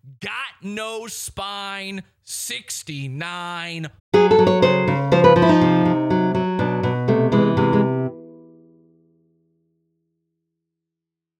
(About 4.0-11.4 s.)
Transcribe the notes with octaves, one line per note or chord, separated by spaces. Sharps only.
F#3 G#4
A4
F#3
C#5
C#3 C5
C#3
F3 C5
B4
F3
E4
D#4
C3
C3
F#3
F#3
B2 D4
B2
C3 A3
E3 G#3
C3 G#3
G#3